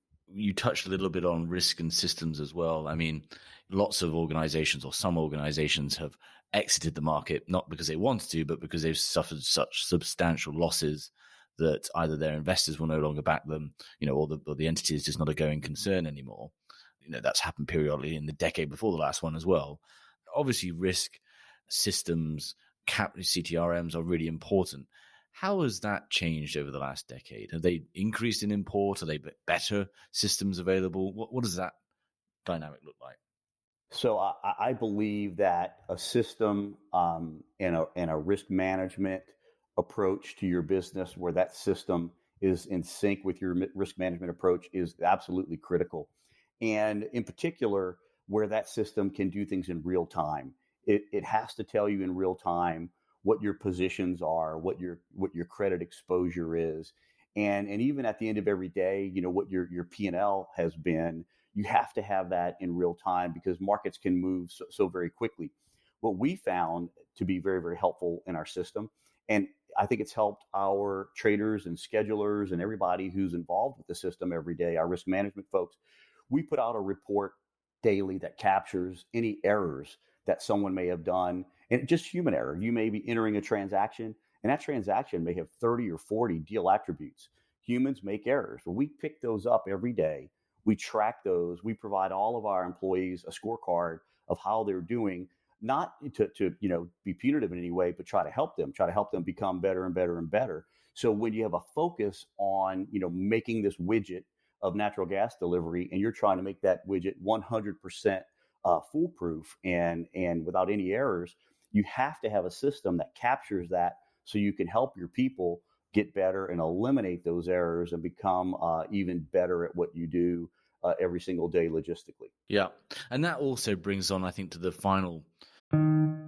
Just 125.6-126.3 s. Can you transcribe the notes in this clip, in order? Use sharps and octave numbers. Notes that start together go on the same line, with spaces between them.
D#3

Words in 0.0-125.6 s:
You touched a little bit on risk and systems as well. I mean, lots of organizations or some organizations have exited the market not because they wanted to, but because they've suffered such substantial losses that either their investors will no longer back them, you know, or the, or the entity is just not a going concern anymore you know, that's happened periodically in the decade before the last one as well. Obviously, risk systems, cap CTRMs are really important. How has that changed over the last decade? Have they increased in import? Are they better systems available? What, what does that dynamic look like? So I, I believe that a system um, and, a, and a risk management approach to your business where that system is in sync with your risk management approach is absolutely critical. And in particular, where that system can do things in real time. It, it has to tell you in real time what your positions are, what your what your credit exposure is, and and even at the end of every day, you know what your your P and L has been. You have to have that in real time because markets can move so, so very quickly. What we found to be very very helpful in our system, and I think it's helped our traders and schedulers and everybody who's involved with the system every day, our risk management folks. We put out a report daily that captures any errors that someone may have done and just human error. You may be entering a transaction and that transaction may have 30 or 40 deal attributes. Humans make errors. We pick those up every day. We track those. We provide all of our employees a scorecard of how they're doing, not to, to you know be punitive in any way, but try to help them, try to help them become better and better and better. So when you have a focus on you know making this widget of natural gas delivery, and you're trying to make that widget 100% uh, foolproof and and without any errors, you have to have a system that captures that so you can help your people get better and eliminate those errors and become uh, even better at what you do uh, every single day logistically. Yeah, and that also brings on, I think, to the final